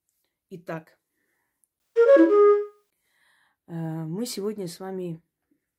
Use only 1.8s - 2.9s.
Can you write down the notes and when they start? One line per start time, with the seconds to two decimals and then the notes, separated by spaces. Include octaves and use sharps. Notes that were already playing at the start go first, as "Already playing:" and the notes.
1.96 A#4
2.06 C#5
2.17 E4
2.28 G#4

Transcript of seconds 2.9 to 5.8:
мы сегодня с вами